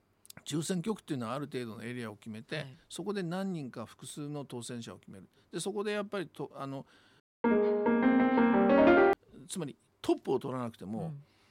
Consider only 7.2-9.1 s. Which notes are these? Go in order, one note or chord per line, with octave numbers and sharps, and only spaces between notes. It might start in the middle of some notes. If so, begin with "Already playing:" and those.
A#3
G#3
A#3
C4
C4
A#3
G3
C#4
D#4
F4
G4